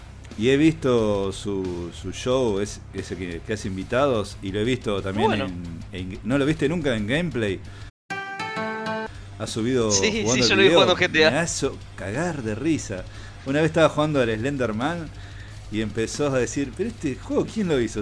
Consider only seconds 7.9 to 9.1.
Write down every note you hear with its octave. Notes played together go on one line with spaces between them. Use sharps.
G4
A4
A3
A3